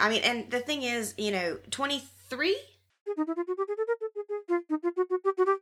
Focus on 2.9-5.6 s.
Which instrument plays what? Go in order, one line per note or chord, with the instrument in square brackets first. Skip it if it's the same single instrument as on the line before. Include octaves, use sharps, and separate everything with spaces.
[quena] G#4
D#4
E4
F4
F#4
G4
G#4
A4
A#4
A4
G#4
G#4
F4
D#4
F4
F#4
F#4
G4
F#4
G4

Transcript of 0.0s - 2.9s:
I mean, and the thing is, you know, 23